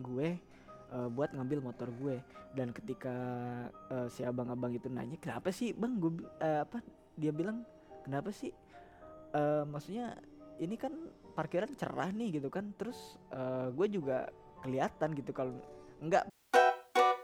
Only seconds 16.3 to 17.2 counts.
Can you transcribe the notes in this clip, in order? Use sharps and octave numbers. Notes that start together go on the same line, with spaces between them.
F#4 B4 E5 G5
F#4 B4 D5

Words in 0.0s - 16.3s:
gue uh, buat ngambil motor gue. Dan ketika uh, si abang-abang itu nanya kenapa sih bang? Gue uh, apa dia bilang kenapa sih? Uh, maksudnya ini kan parkiran cerah nih gitu kan. Terus uh, gue juga kelihatan gitu kalau enggak